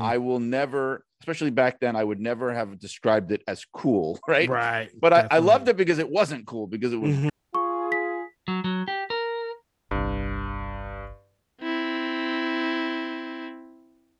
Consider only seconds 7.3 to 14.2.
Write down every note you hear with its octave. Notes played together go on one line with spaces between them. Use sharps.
F4 G#4 C#6
B6
F#3
F#3
G4
A#4
G1 C2 G2
C4 E4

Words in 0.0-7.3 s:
I will never, especially back then, I would never have described it as cool, right? right. But I, I loved it because it wasn't cool, because it was Mhm.